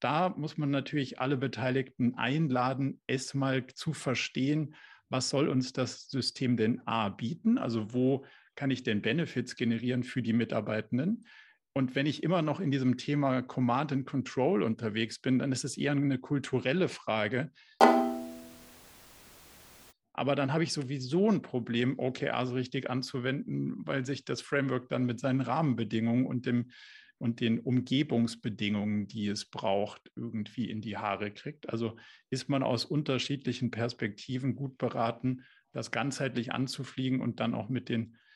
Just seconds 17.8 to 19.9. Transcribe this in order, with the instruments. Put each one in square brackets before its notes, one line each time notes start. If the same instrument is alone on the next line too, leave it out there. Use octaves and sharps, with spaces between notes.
[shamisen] B3 E4 G4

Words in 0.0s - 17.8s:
Da muss man natürlich alle Beteiligten einladen, es mal zu verstehen, was soll uns das System denn A bieten? Also wo kann ich denn Benefits generieren für die Mitarbeitenden? Und wenn ich immer noch in diesem Thema Command and Control unterwegs bin, dann ist es eher eine kulturelle Frage,